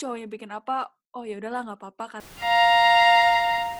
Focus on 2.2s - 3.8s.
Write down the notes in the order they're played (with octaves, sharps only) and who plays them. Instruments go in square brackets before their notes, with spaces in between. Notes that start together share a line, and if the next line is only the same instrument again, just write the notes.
[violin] F5 A#5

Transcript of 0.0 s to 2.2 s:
cowoknya bikin apa, oh ya udahlah nggak apa-apa